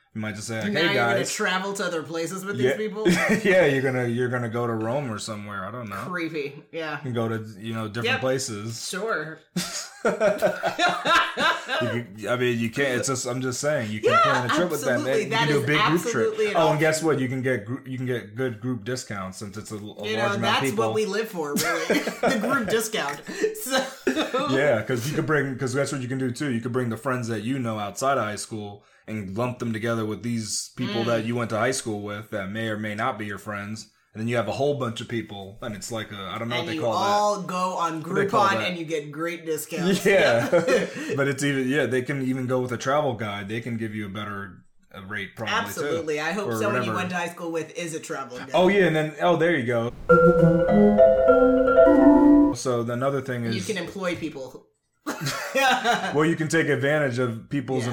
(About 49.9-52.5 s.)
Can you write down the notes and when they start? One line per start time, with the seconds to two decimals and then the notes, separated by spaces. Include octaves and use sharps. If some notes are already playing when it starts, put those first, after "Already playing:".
50.09 F3 B4
50.24 F3
50.38 E3 C5
50.59 C5
50.68 G#3 D5 F5
50.98 C5 E5
51.18 C5
51.28 C4 B4 D5
51.57 C5
51.67 B4 D5
51.76 C5 E5
51.86 D4 F4
51.96 C4
52.02 E4
52.06 D4
52.16 F4